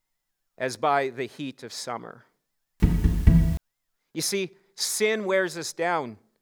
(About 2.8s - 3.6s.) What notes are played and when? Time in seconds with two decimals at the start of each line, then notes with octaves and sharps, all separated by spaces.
2.82 F3
3.04 F3
3.27 E3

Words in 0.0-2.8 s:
as by the heat of summer.